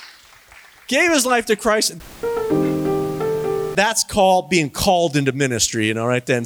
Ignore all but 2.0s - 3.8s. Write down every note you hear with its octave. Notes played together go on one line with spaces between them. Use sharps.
A#4
A4
D#3 G3 C4 D#4 G4
G4
A4
G4